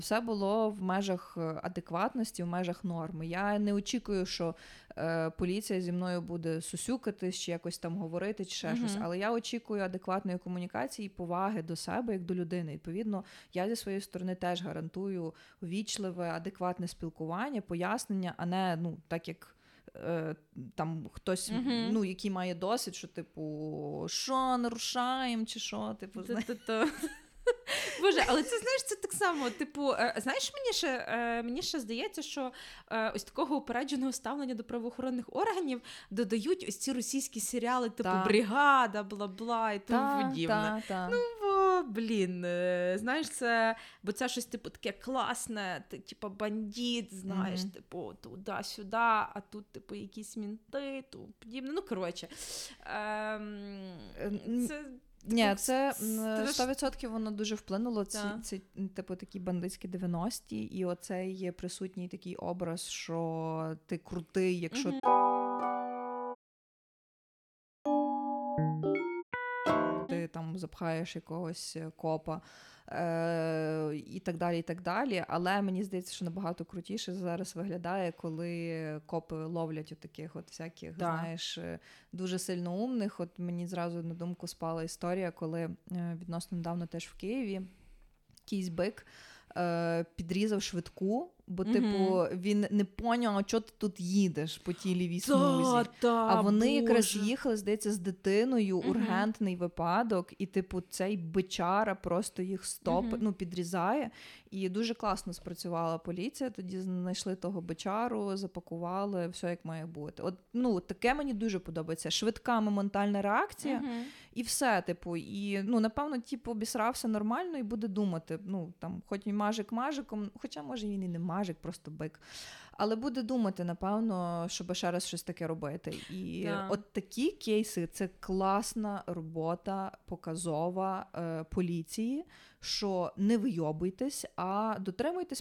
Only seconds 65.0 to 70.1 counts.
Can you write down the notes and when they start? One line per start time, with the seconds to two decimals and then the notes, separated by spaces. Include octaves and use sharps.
65.03 G3 B3 G#5
65.59 D5 F#5
67.85 B3 D4 D5 G#5
68.58 D#3
68.83 D4 E4 G4
68.95 F4 A#5 C#7
69.34 B4
69.66 D#2 F3 D#4 E5 C#6